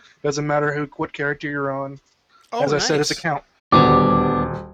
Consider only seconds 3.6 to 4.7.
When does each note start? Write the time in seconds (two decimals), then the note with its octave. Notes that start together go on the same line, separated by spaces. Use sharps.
3.72 D#1 D2 G3 B3 D4 D6